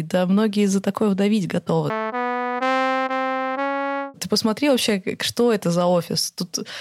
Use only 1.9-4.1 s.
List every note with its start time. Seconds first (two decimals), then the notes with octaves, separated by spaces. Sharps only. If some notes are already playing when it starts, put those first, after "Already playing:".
Already playing: A3
2.13 B3
2.61 C4
3.09 C4
3.57 C#4